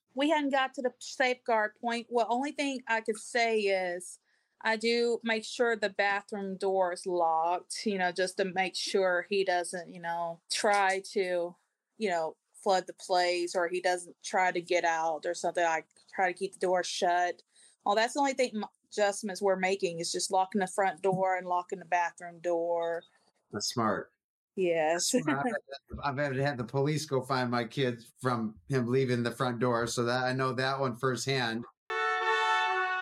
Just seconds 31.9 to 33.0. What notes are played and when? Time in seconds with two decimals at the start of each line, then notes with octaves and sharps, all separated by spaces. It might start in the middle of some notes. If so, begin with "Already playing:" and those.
Already playing: F#4 A4
32.20 F#4 A4
32.69 F#4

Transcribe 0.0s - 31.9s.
we hadn't got to the safeguard point. Well, only thing I could say is I do make sure the bathroom door is locked, you know, just to make sure he doesn't, you know, try to, you know, flood the place or he doesn't try to get out or something. I try to keep the door shut. Well, that's the only thing adjustments we're making is just locking the front door and locking the bathroom door. That's smart. Yes. I've had to have the police go find my kids from him leaving the front door. So that I know that one firsthand